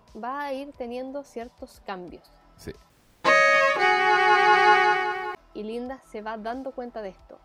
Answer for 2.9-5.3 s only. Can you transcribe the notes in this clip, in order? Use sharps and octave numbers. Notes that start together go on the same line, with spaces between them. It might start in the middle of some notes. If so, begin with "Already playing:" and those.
C#5 D#5
F#4 G#4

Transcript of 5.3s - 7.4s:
Y Linda se va dando cuenta de esto.